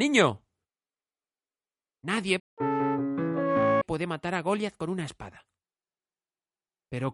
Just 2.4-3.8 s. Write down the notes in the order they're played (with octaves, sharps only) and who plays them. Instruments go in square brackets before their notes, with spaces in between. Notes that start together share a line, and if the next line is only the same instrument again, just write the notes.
[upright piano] C#3 [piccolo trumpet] A4
[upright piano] C#3
C#3
E3
[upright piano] C#4 [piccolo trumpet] C#5
[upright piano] A2